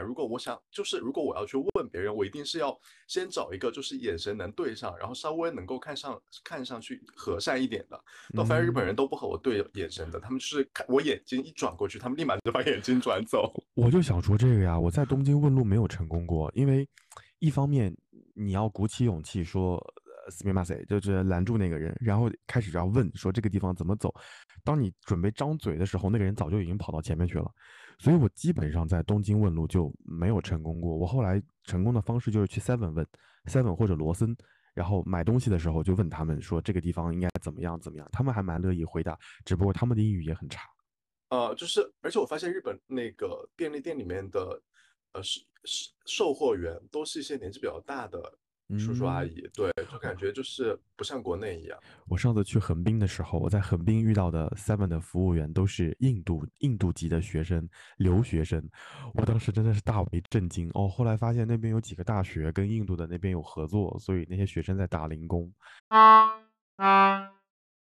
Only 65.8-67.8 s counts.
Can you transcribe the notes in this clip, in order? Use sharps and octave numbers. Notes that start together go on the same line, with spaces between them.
A3
G3